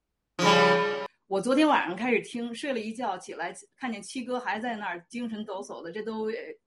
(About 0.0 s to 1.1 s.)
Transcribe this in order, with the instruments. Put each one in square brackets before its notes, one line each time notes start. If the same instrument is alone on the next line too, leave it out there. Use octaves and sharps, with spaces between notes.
[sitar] F3
C#3
G3